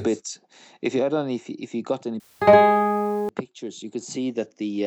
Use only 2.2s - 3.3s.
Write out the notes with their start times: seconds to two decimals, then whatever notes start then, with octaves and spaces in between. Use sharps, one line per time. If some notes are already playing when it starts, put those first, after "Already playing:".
2.41 G#4
2.47 G#3
2.53 G#4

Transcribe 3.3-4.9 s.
pictures, you could see that the